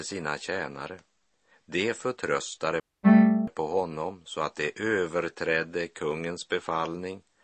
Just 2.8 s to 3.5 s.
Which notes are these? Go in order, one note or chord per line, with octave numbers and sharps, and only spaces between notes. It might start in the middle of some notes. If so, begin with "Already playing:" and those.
G3 A3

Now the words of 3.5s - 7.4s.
på honom så att de överträdde kungens befallning